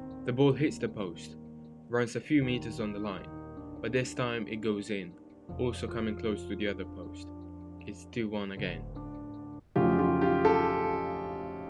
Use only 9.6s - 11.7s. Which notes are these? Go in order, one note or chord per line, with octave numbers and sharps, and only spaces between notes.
F2 C#3 F#3 A3 F4 G4
F4 G4
F4 G4
G4 A4